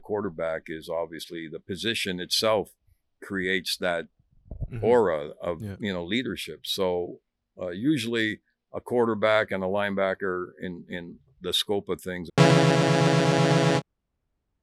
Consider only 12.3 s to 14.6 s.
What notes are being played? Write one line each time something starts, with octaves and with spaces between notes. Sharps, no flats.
C#3 E3